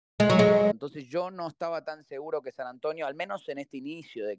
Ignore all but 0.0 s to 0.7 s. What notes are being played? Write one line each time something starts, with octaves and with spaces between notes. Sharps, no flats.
G#3
F#3
G#3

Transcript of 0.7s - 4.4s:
Entonces yo no estaba tan seguro que San Antonio, al menos en este inicio de